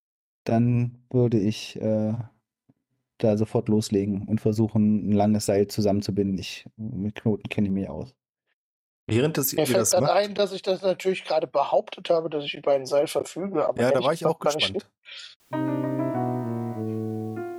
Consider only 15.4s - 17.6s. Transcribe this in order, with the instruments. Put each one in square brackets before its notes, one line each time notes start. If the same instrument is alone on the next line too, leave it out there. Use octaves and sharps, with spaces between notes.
[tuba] C3 [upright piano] D#4
[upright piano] D4
D#4
E4
[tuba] B2 [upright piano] F#4
[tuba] A#2
A2
[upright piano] F4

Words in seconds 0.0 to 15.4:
dann würde ich äh, da sofort loslegen und versuchen, ein langes Seil zusammenzubinden. Ich, mit Knoten kenne ich mich aus. Während das, Mir fällt das dann macht, ein, dass ich das natürlich gerade behauptet habe, dass ich über ein Seil verfüge. Aber ja, da war ich auch nicht- gespannt.